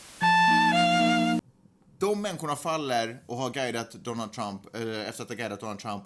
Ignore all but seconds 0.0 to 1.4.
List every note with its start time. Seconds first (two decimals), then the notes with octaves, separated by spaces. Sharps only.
0.22 F3 A5
0.48 A#3 D#4
0.73 F3 F5
0.99 A#3 D#4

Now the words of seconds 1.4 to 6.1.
De människorna faller och har guidat Donald Trump, eh, efter att ha guidat Donald Trump